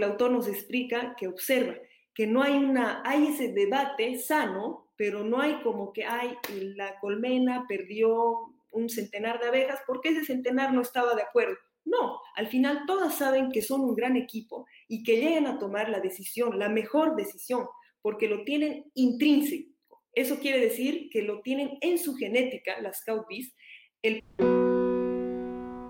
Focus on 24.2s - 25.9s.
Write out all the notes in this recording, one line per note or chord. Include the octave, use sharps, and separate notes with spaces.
F#3 B3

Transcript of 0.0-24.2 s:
autor nos explica, que observa, que no hay una, hay ese debate sano, pero no hay como que, hay la colmena perdió un centenar de abejas, porque ese centenar no estaba de acuerdo No, al final todas saben que son un gran equipo y que llegan a tomar la decisión, la mejor decisión, porque lo tienen intrínseco. Eso quiere decir que lo tienen en su genética, las Scout el